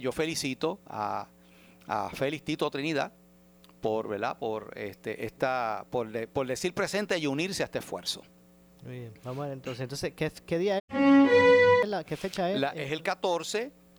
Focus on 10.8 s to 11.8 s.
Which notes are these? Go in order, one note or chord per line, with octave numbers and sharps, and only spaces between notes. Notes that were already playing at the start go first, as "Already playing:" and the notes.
C#4
B4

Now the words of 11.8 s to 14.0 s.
es la, qué fecha es? es el 14,